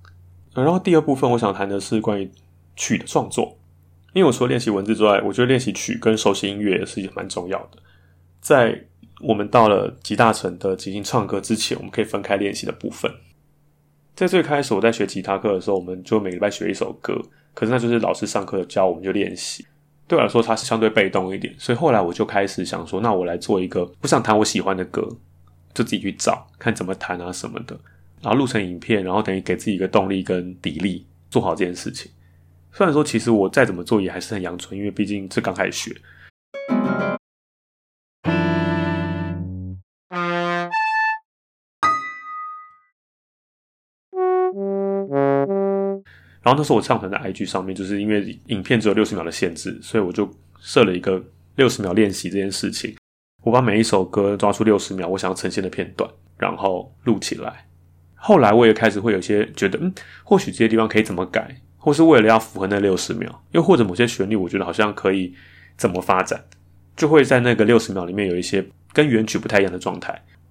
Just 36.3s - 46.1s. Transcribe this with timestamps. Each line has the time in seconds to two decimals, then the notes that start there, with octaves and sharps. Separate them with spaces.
36.54 C#5
36.68 F#3 G#3 B3 C4 E4
36.84 G2 C#3 F3 F#3 G#3 F6
36.99 G#4 B4 C5 D5 E5
38.25 F#2 E3 F3 D4 E4
40.13 F3
40.72 A5
41.83 D#6 B6
44.15 F#4
44.55 G3
45.10 C#3
45.47 G3